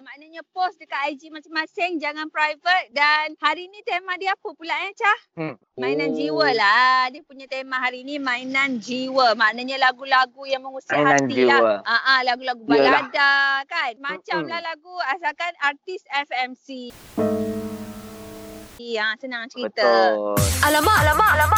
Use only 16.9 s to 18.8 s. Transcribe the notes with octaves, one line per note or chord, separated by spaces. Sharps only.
G#2 A3 D#5